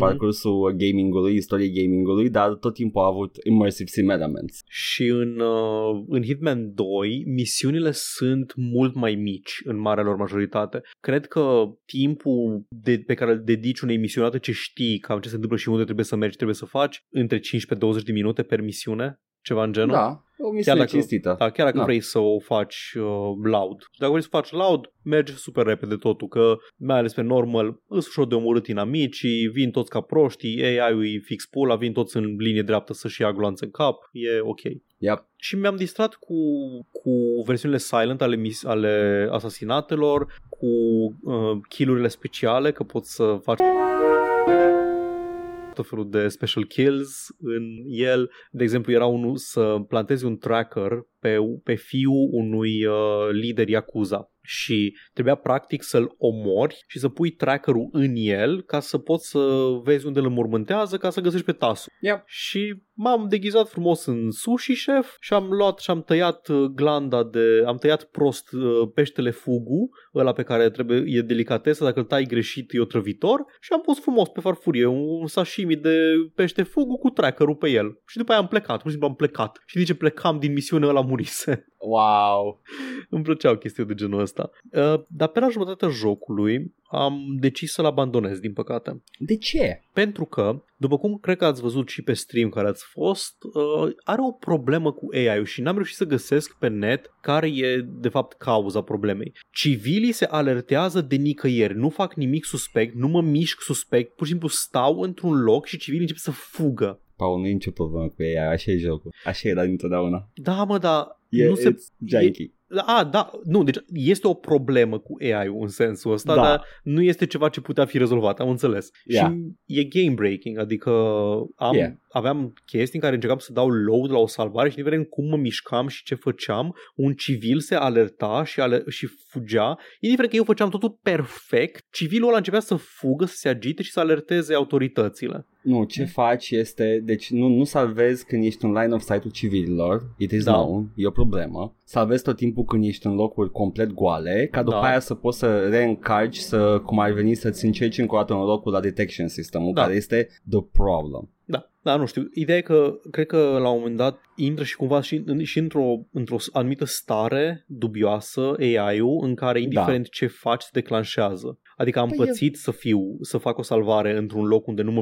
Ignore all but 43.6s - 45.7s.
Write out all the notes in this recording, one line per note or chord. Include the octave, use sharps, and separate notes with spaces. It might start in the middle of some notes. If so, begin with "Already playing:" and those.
Already playing: F#4
D#4
A#4
F#5
F4 C5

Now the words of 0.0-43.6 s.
parcursul gamingului, istoriei gamingului, dar tot timpul a avut immersive sim elements. Și în, uh, în Hitman 2, misiunile sunt mult mai mici în marea lor majoritate. Cred că timpul de, pe care îl dedici unei misiuni, odată ce știi cam ce se întâmplă și unde trebuie să mergi, trebuie să faci, între 15-20 de minute per misiune, ceva în genul. Da, o misiune dacă- cinstită. Da, chiar dacă Da. vrei să o faci uh, loud. Dacă vrei să faci loud, merge super repede totul, că mai ales pe normal, îs ușor de omorât inamicii, vin toți ca proștii, AI-ul e fix pula, vin toți în linie dreaptă să-și ia gloanță în cap, e ok. Yep. Și mi-am distrat cu, cu versiunile silent ale, mis- ale asasinatelor, cu uh, killurile speciale, că poți să faci